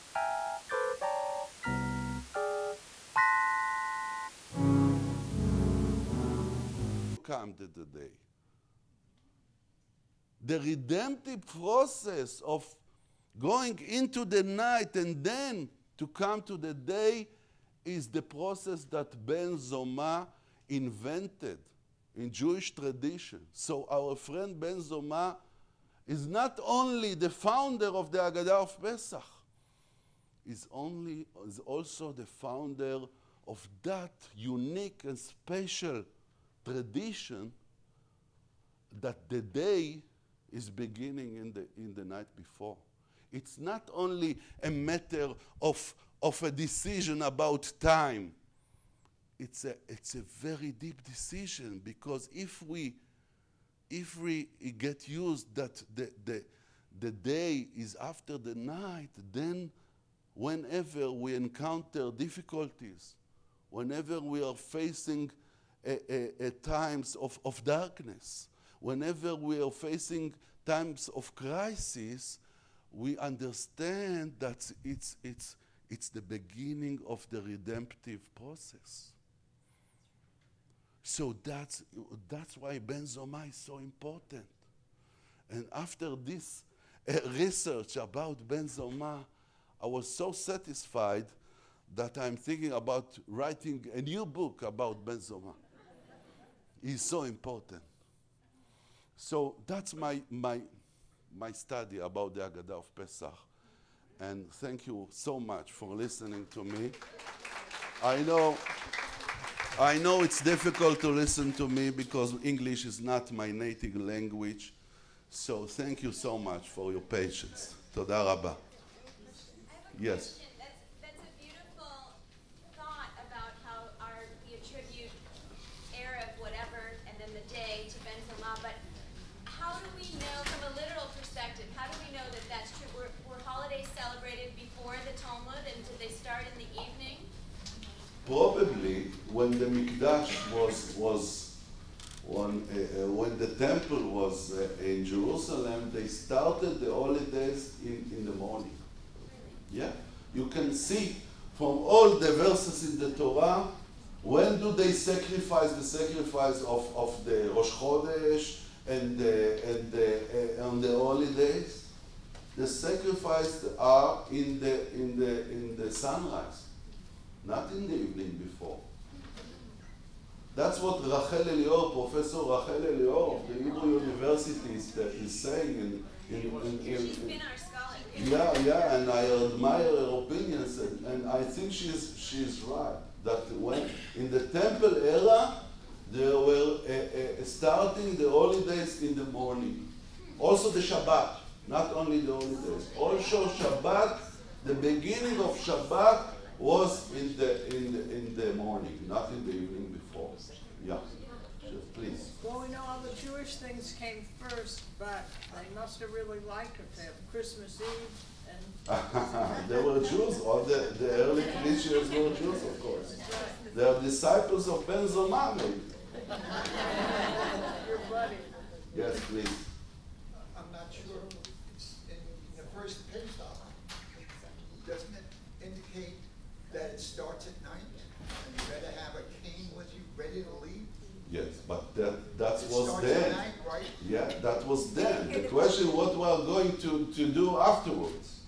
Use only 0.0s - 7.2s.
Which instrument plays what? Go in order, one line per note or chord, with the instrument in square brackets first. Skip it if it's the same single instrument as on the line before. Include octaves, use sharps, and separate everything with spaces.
[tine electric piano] E5 G5 G#5 A#5 F6
A4 B4 C5 D6 G6 A6
C#5 D5 G5 A5 A#5
C2 B3 A#5 F6 B6
G#4 D5 G5 F6
[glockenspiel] A5 C6 F#6 A#6 B6
[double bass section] G#1 C#3 E3 C#4
B1 F#2 C#3 G#3 A3
D#2 B2 D3 G3 A3
G#1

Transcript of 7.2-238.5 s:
come to the day. The redemptive process of going into the night and then to come to the day is the process that Ben Zoma invented in Jewish tradition. So our friend Ben Zoma is not only the founder of the Agadah of Pesach, is, only, is also the founder of that unique and special tradition that the day is beginning in the, in the night before. It's not only a matter of, of a decision about time. It's a, it's a very deep decision because if we, if we get used that the, the, the day is after the night, then whenever we encounter difficulties, whenever we are facing a, a, a times of, of darkness, whenever we are facing times of crisis, we understand that it's, it's, it's the beginning of the redemptive process. So that's, that's why Ben Zoma is so important. And after this uh, research about Ben Zoma, I was so satisfied that I'm thinking about writing a new book about Ben Zoma. He's so important. So that's my, my, my study about the Agada of Pesach. And thank you so much for listening to me. I know, I know it's difficult to listen to me because English is not my native language. So thank you so much for your patience. Toda. Yes. Question. That's, that's a beautiful thought about how our, we attribute Erev, whatever, and then the day to Ben Zoma. But how do we know, from a literal perspective, how do we know that that's true? Were, were holidays celebrated before the Talmud, and did they start in the evening? Probably when the Mikdash was was when, uh, uh, when the temple was uh, in Jerusalem, they started the holidays in, in the morning. Yeah, you can see from all the verses in the Torah when do they sacrifice the sacrifice of, of the Rosh Chodesh and the, and the, uh, on the holidays? The sacrifices are in the, in, the, in the sunrise, not in the evening before. That's what Rachel Elior, Professor Rachel Elior of the Hebrew University is, uh, is saying. In, in, in, in, She's been our scholar. yeah, yeah, and I admire her opinions, and, and I think she's, she's right. That when in the temple era, they were uh, uh, starting the holidays in the morning. Also the Shabbat, not only the holidays. Also Shabbat, the beginning of Shabbat was in the, in the, in the morning, not in the evening before. Yeah, please. Well, we know all the Jewish things came first, but they must have really liked it to have Christmas Eve and. they were Jews, all the, the early Christians were Jews, of course. They are disciples of Ben Zoma, maybe. Your buddy. Yes, please. I'm not sure, it's in, in the first page stop, doesn't it indicate that it starts at night? And you better have a cane with you ready to leave? Yes, but that, that It was then. night, right? Yeah, that was then. The question, what we are going to, to do afterwards?